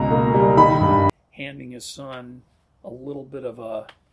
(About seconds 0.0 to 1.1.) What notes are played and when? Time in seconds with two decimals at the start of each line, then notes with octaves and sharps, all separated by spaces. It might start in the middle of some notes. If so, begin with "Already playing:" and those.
Already playing: C#2 B2 A#5
0.11 A#3
0.34 G3
0.57 D#3 B5
0.81 G2